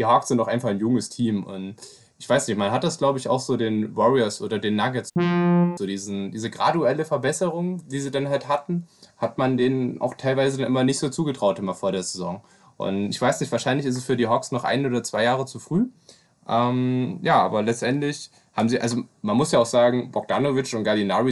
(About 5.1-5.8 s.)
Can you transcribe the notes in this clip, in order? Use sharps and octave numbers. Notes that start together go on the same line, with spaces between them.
F3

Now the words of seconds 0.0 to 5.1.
Hawks sind doch einfach ein junges Team und ich weiß nicht, man hat das, glaube ich, auch so den Warriors oder den Nuggets,